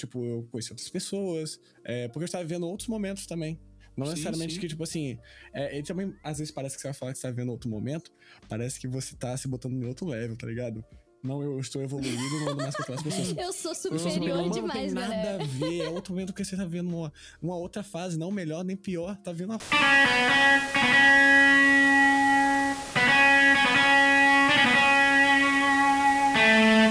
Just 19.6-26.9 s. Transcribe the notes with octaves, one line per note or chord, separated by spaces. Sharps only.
D4
C#4
B3
C#4
C#4
B3
C#4
B3
C#4
C#4
B3
C#4
D4
C#4
B3
C#4
A3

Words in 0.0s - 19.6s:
Tipo, eu conheci outras pessoas, é, porque eu estava vivendo outros momentos também. Não sim, necessariamente sim. que, tipo assim. É, ele também, às vezes, parece que você vai falar que você tá vivendo outro momento. Parece que você tá se botando em outro level, tá ligado? Não, eu estou evoluído, não ando mais com aquelas pessoas. Eu sou superior eu demais, não tem galera. nada a ver. É outro momento que você tá vendo uma, uma outra fase, não melhor nem pior. Tá vendo uma